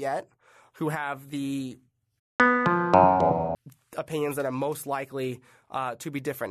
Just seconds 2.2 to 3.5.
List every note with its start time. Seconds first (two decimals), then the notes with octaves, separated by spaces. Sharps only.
2.40 B3
2.66 F3
2.94 F#2
3.20 E2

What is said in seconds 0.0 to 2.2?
yet, who have the